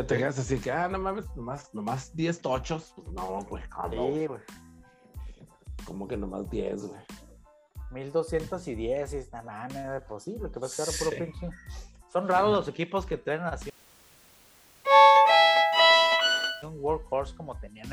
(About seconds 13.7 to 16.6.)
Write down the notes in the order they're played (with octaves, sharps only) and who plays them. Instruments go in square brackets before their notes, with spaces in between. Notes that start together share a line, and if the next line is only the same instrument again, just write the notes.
[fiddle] C#5 A5
E5 G#5
E5 B5
F#6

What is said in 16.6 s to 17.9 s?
un workhorse como tenían